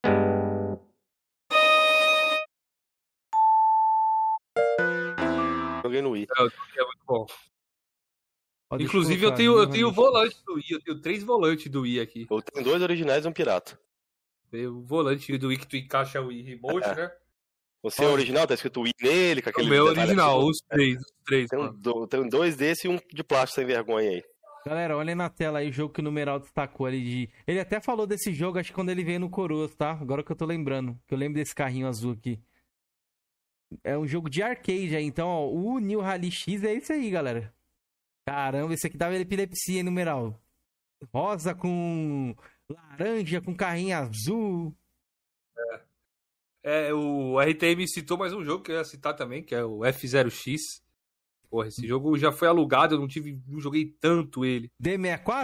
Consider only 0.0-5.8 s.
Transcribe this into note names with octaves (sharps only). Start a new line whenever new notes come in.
G2 G3 G#3 B3
D#5 D#6
A5
A#4 D5 F5
F3 B4 F#6
E2 C4 E4
D6